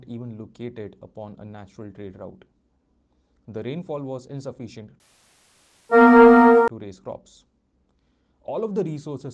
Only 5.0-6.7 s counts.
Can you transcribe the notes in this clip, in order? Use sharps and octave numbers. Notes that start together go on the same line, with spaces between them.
A#3 B3 A#4